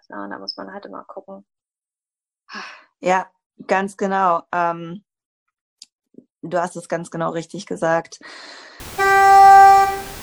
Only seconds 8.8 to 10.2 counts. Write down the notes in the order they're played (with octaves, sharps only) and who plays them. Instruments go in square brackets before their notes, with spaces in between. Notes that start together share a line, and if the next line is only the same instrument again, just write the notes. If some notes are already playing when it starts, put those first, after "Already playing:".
[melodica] G4 G5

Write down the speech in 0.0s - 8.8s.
Ne? Und da muss man halt immer gucken. Ja, ganz genau. Ähm, du hast es ganz genau richtig gesagt.